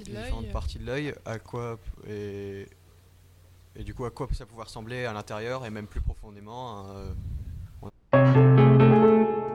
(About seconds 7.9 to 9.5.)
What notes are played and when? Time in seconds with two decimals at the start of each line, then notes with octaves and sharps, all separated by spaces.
8.13 C3 C#5
8.35 C3 A4
8.58 A3 G#4
8.80 A3 A4
8.91 G#4
9.02 A4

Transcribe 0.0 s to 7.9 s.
de les l'œil. différentes parties de l'œil, à quoi et, et du coup à quoi ça pouvait ressembler à l'intérieur et même plus profondément. hein, euh, on